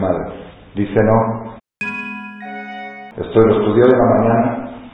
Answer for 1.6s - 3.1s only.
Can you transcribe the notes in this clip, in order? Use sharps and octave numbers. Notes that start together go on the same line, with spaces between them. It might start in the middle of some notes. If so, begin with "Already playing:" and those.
G#3 B3 B5 G#6 D#7
C#3 F#5 A#6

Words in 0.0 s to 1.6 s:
madre. Dice no,